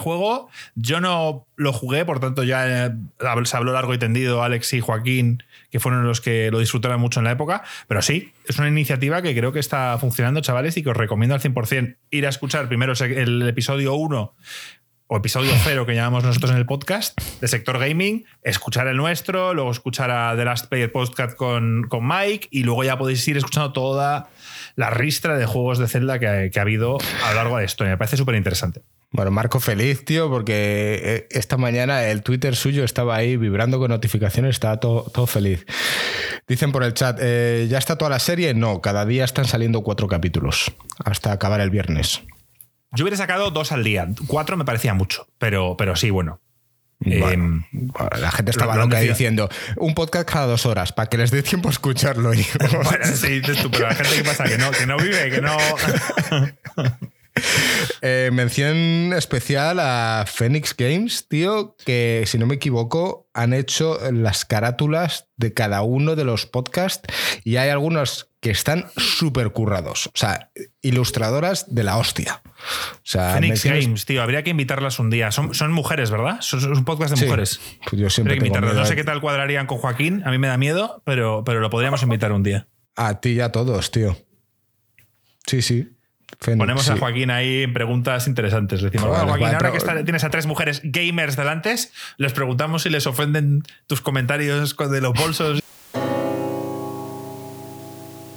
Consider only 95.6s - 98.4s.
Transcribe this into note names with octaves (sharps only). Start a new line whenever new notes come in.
G#2 C3 E3 C#4